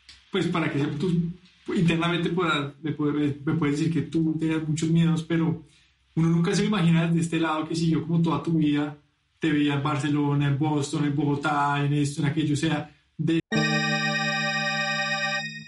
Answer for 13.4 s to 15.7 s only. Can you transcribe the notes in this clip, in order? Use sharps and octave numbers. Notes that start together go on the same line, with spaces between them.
D#3 A3 D5 G5 A#6 D#7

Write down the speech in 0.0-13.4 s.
pues para que tú internamente puedas, me, puedes decir que tú tenías muchos miedos, pero uno nunca se imagina de este lado que si yo como toda tu vida te veía en Barcelona, en Boston, en Bogotá, en esto, en aquello, o sea, de